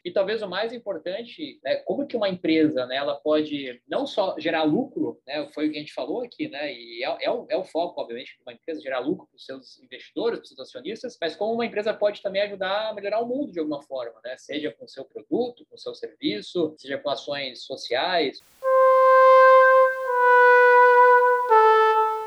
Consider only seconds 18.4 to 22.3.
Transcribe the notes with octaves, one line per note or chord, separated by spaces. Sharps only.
C5
B4
A4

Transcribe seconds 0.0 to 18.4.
E talvez o mais importante, né, como que uma empresa, né, ela pode não só gerar lucro, né, foi o que a gente falou aqui, né, e é, é, o, é o foco, obviamente, de uma empresa gerar lucro para os seus investidores, para os seus acionistas, mas como uma empresa pode também ajudar a melhorar o mundo de alguma forma, né, seja com o seu produto, com o seu serviço, seja com ações sociais,